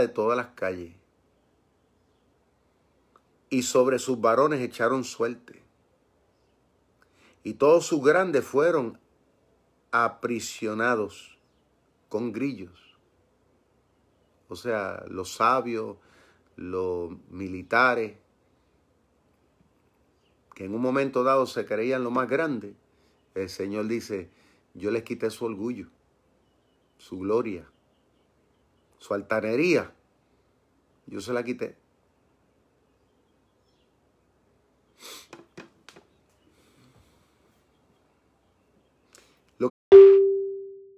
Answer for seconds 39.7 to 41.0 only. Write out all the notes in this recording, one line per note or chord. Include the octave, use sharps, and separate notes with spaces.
G4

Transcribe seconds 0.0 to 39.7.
de todas las calles. Y sobre sus varones echaron suerte. Y todos sus grandes fueron aprisionados con grillos. O sea, los sabios, los militares, que en un momento dado se creían lo más grande, el Señor dice, yo les quité su orgullo, su gloria, su altanería, yo se la quité. Lo